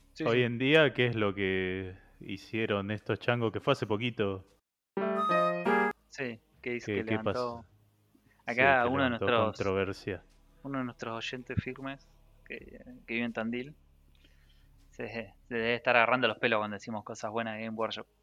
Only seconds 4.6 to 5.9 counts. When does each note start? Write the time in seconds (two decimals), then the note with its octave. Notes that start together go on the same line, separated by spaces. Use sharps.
4.97 G3 A3
5.17 D#6
5.29 F3 D#5
5.65 G3 A#3 G#4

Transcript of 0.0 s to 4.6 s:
sí, hoy sí. en día, ¿qué es lo que hicieron estos changos que fue hace poquito?